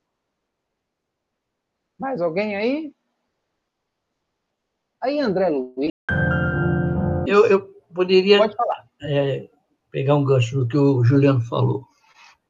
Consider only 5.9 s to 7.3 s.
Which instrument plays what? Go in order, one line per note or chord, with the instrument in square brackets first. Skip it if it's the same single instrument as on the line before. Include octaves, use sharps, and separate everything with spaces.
[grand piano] F1 F2 D3 F3 G6
F6
F1 F2 D3 F3
F1 F2 D3 F3